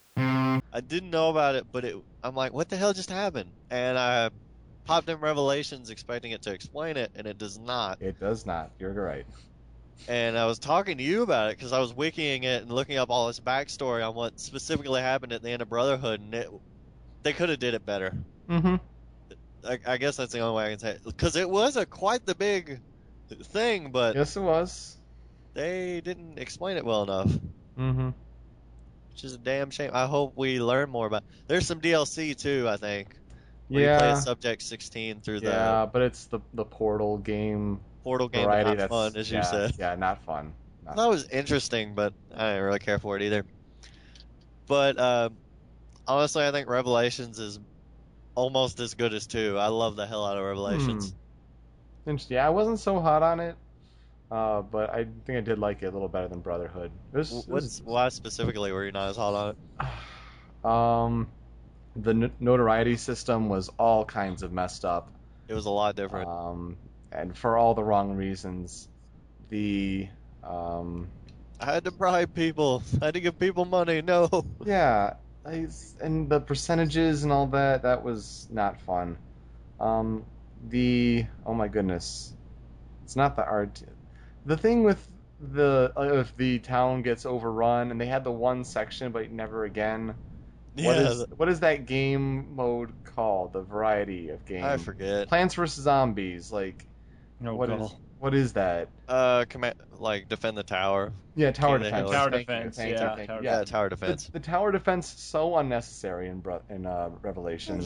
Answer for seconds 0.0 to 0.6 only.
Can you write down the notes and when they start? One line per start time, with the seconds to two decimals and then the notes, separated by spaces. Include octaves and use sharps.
0.18 C3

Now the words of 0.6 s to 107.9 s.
I didn't know about it, but it, I'm like, what the hell just happened? And I popped in Revelations expecting it to explain it, and it does not. it does not. You're right. And I was talking to you about it because I was wikiing it and looking up all this backstory on what specifically happened at the end of Brotherhood, and it, they could have did it better. Mm-hmm. I, I guess that's the only way I can say it. Because it was a quite the big thing, but Yes, it was. they didn't explain it well enough, Mm-hmm. Which is a damn shame. I hope we learn more about. There's some DLC too, I think. You Yeah. Subject 16 through the Yeah, but it's the the Portal game portal game. variety Not that's fun, as you yeah, said. Yeah, not fun. Not That was interesting, but I didn't really care for it either. But uh, honestly, I think Revelations is almost as good as two. I love the hell out of Revelations. Interesting. Yeah, I wasn't so hot on it, uh, but I think I did like it a little better than Brotherhood. Was, was- why specifically were you not as hot on it? um, the n- notoriety system was all kinds of messed up, It was a lot different. um, and for all the wrong reasons. The um, I had to bribe people. I had to give people money. No. yeah, I, and the percentages and all that that was not fun. Um, the oh my goodness, it's not the art. The thing with the uh, if the town gets overrun and they had the one section but never again. Yeah, is what is that game mode called? The variety of game. I forget. Plants vs Zombies. Like No, what is what is that? Uh, command like defend the tower. Yeah, tower King of the defense. Tower Thank defense, thank you, yeah, thank tower Yeah, Yeah, tower the, defense. the tower defense so unnecessary in Bro- in uh, Revelations.